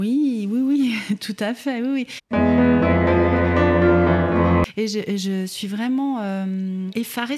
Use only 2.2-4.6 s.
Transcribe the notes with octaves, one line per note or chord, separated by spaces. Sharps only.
E2 G#3
B3
F2 E4
F3
B3
D4
F4
E3
F2 A3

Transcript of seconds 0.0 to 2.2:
Oui, oui, oui, tout à fait, oui, oui.